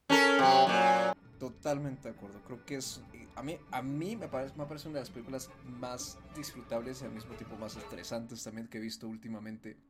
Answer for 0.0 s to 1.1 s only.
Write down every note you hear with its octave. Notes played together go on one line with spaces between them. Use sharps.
C#4 A4 A#4
C3 F#3
A#2 F#3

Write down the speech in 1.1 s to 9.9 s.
Totalmente de acuerdo. Creo que es. A mí, a mí me, parece, me parece una de las películas más disfrutables y al mismo tiempo más estresantes también que he visto últimamente.